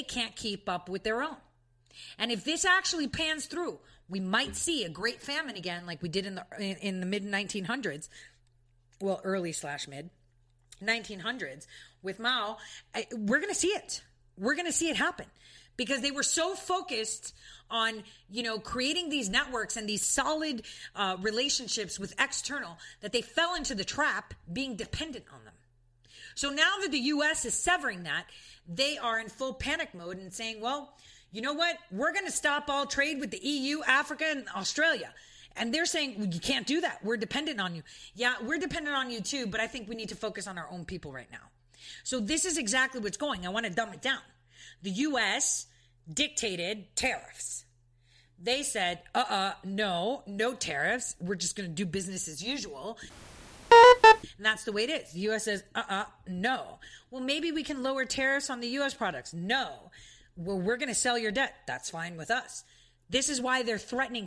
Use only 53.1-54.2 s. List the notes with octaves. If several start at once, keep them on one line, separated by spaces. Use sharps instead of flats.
A#4
B4
A4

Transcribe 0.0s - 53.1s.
can't keep up with their own. And if this actually pans through, we might see a great famine again, like we did in the in, the mid 1900s, well, early slash mid 1900s with Mao. I, we're going to see it. We're going to see it happen because they were so focused on you know creating these networks and these solid uh, relationships with external that they fell into the trap being dependent on them. So now that the U.S. is severing that, they are in full panic mode and saying, well, you know what? We're going to stop all trade with the EU, Africa, and Australia. And they're saying, well, you can't do that. We're dependent on you. Yeah, we're dependent on you too, but I think we need to focus on our own people right now. So this is exactly what's going. I want to dumb it down. The U.S. dictated tariffs. They said, uh uh no, no tariffs. We're just going to do business as usual.